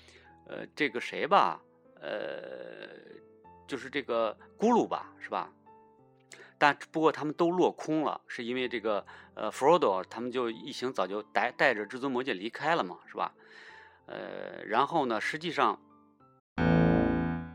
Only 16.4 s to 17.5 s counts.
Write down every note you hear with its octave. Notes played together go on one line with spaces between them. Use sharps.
A1 E2